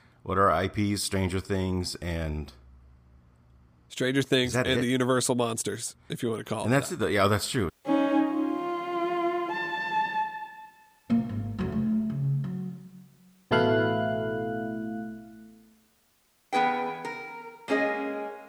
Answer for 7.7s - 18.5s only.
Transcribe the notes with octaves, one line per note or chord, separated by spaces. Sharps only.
C#4 D#4
F4
A5
A#2 A#3
G#1
F1 F#3
A3
C#3
F#3
A1 B2 A3 E4 F5 F#6
E2 B3 G#4 B4 G5
A#4
G#3 A#3 C#4 G#4 D#5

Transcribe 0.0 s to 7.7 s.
what are IPs? Stranger Things and Stranger Things and it? the Universal Monsters, if you want to call and it. And that's that. it. Yeah, that's true.